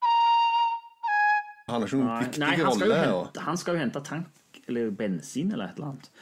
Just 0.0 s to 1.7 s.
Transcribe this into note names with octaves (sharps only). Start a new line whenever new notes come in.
B5
A#5
A#5
G#5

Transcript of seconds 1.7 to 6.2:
Han har ikke noen Nei, viktig nei han, rolle. og- han skal jo hente tank eller bensin eller et eller annet.